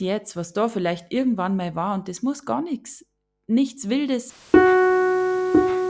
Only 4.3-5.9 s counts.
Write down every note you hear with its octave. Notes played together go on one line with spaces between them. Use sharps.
F#4
F#4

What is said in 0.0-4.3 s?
jetzt, was da vielleicht irgendwann mal war, und das muss gar nichts, nichts Wildes